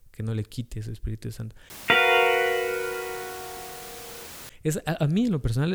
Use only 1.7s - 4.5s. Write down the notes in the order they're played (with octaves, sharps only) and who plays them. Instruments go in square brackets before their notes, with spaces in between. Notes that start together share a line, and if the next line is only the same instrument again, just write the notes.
[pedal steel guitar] F#4 A#4 B4 F5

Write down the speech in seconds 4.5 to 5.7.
Es, a, mí, en lo personal,